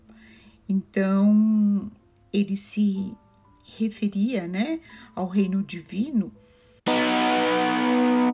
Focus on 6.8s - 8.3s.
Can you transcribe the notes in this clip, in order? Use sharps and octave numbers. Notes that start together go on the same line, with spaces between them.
B3 D#4